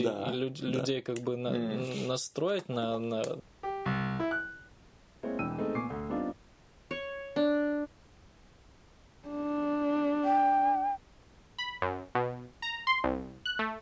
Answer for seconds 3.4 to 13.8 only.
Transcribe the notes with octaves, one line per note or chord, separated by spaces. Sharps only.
G4
C2
E4
F#6
G#3 A#3 C4 E4 C#5
E1 E3 D4 G5 E6 D#7
G#3 A3 B3 C4 D#4
A#2 B3 G#5 C#6 D6 C7
D2
G3 B3 C4 D4 D#4 F4
C#5
D4
D4
G5
B5
F#2
B2
A#5
C6
C2
F#6
A3